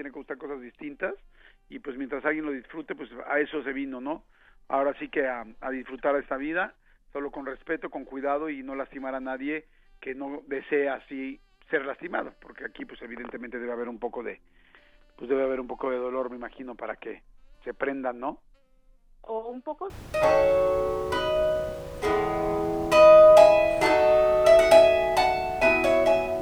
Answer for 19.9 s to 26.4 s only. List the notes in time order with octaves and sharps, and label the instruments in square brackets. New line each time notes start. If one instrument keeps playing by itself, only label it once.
[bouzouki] D#5
D#3 F#3 C#4 A4 C#5
B4 D#5
A2 E3 G#3 B3
B4 D#5
E5 G#5
F#3 A3 D#4 A5
E5
F#5
E5 G#5
F#5 A5
F#3 B3 E4 E5 G#5
C#5 E5
E5 G#5